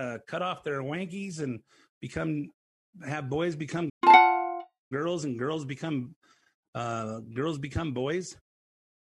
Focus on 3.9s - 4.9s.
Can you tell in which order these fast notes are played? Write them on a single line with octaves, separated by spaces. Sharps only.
F4 A5 F5 F#5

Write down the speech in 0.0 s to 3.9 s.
to cut off their wankies and become have boys become